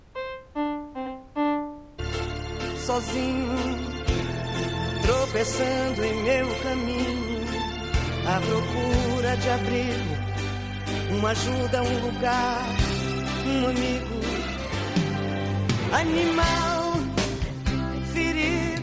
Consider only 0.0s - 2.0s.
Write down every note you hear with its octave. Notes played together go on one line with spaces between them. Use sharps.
C5
D4
C4
D4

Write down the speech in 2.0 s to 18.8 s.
sozinho, tropeçando em meu caminho, à procura de abrigo, uma ajuda, um lugar, um amigo. Animal